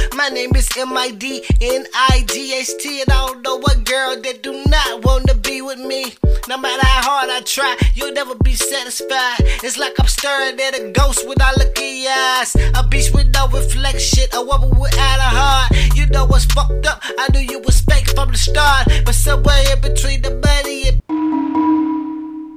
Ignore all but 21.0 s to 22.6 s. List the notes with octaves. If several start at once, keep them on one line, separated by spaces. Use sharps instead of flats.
D#4
C#4
D#4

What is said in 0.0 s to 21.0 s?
My name is M I D N I G H T, and I don't know what girl that do not wanna be with me. No matter how hard I try, you'll never be satisfied. It's like I'm staring at a ghost without looking your eyes. A beast with no reflection, a woman without a heart. You know what's fucked up? I knew you was fake from the start, but somewhere in between the money and